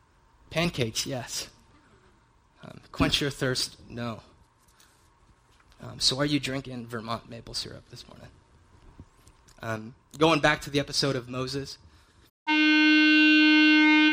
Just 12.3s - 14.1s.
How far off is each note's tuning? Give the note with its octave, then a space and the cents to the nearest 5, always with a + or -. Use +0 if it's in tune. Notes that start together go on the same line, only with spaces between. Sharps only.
D#4 -30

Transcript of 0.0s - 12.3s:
Pancakes, yes. Um, quench your thirst, no. Um, so, are you drinking Vermont maple syrup this morning? Um, going back to the episode of Moses,